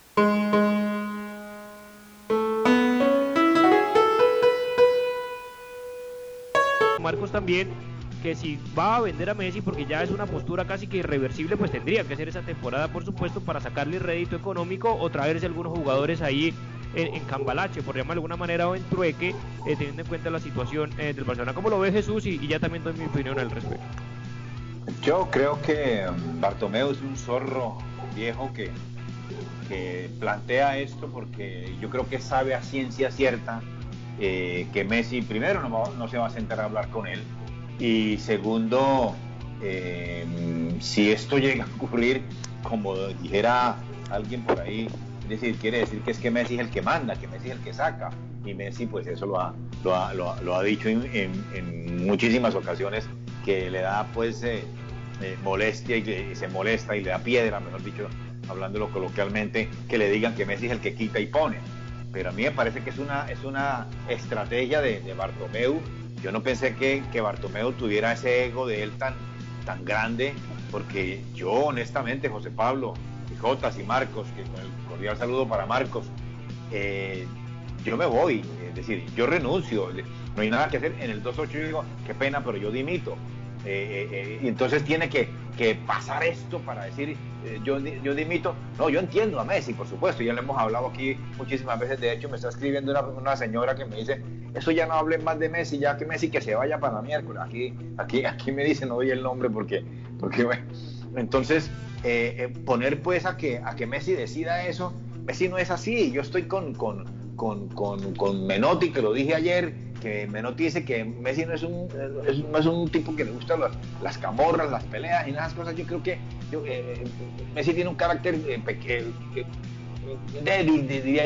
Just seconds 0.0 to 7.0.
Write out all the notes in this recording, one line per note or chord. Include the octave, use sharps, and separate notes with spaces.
G#3
G#3
A3
B3
C#4
E4
E4
F#4
G#4
A4
B4
B4
B4
C#5
A4